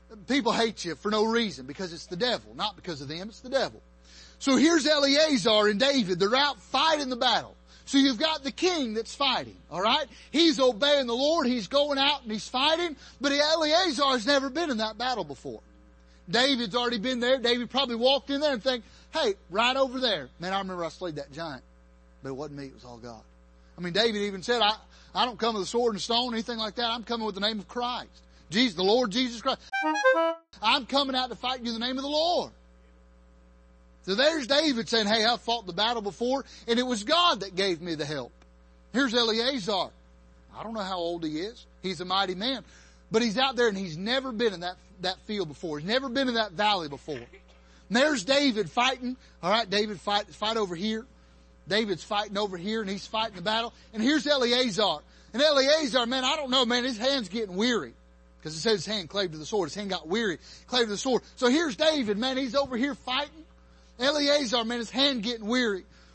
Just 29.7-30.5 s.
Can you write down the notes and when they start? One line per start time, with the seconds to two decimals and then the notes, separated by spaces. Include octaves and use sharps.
29.73 G5
29.84 D#4
29.94 G#5
30.04 C5
30.15 E4